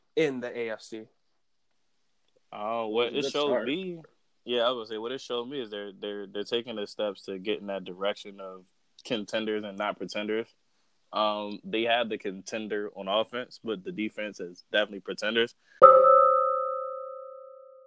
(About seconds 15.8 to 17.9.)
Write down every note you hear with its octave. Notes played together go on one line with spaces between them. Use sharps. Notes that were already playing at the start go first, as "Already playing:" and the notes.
C5 C#5 D#6 E6